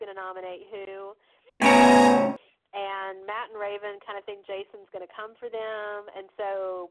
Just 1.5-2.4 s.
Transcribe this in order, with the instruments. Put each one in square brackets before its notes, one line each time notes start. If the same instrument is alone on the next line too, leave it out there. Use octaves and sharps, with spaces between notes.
[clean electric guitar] A2 C#3 C#4 [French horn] B3 [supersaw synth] G#5 A#5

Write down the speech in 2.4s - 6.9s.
And Matt and Raven kind of think Jason's going to come for them. And so